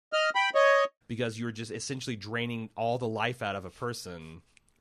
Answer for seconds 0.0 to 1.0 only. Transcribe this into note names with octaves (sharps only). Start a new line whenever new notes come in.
D#5 F6
G5 B5
C#5 D#5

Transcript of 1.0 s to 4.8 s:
because you're just essentially draining all the life out of a person